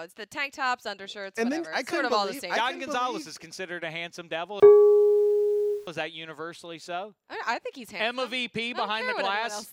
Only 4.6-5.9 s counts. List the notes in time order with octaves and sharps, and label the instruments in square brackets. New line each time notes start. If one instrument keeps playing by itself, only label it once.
[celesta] G#4